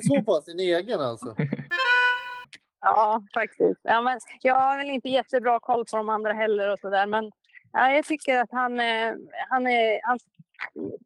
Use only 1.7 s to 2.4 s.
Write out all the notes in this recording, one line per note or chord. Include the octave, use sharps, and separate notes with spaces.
F4
C5
B4